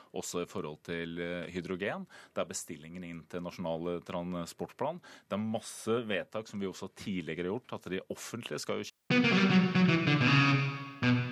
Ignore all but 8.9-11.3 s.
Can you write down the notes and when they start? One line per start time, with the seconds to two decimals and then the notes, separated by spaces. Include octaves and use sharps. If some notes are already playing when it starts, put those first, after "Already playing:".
9.11 B3
9.24 A#3
9.31 F#3
9.37 G3
9.50 F#3
9.75 F#3
9.88 E3
10.07 D3
10.21 B2
10.27 C#3
11.03 B2